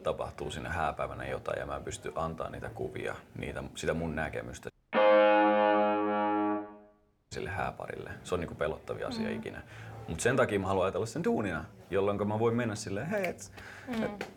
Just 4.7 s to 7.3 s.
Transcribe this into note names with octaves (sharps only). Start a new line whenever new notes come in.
G#2 C5